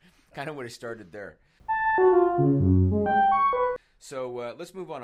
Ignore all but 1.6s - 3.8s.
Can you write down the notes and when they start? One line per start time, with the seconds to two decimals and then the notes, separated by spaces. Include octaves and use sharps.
1.68 A5
1.98 F#4
2.13 F4
2.38 C#3
2.60 F#2
2.91 G#3
3.06 G5
3.32 C#6
3.53 B4